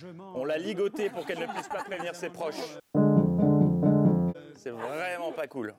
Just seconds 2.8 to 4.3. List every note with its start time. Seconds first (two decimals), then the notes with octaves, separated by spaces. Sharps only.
2.94 D3 G#3
3.16 F2
3.38 D3 G#3
3.61 F2
3.82 D3 G#3
4.05 F2